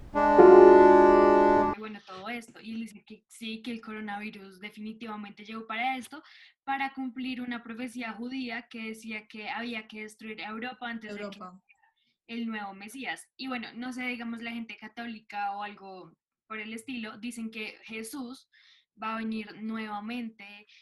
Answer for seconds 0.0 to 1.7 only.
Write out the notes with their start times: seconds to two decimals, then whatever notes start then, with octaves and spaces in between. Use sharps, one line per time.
0.15 G#3 D4
0.38 F4 F#4 G#4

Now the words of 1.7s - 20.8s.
y bueno, todo esto. Y él dice que sí, que el coronavirus definitivamente llegó para esto, para cumplir una profecía judía que decía que había que destruir Europa antes de que el nuevo Mesías. Y bueno, no sé, digamos, la gente católica o algo por el estilo, dicen que Jesús va a venir nuevamente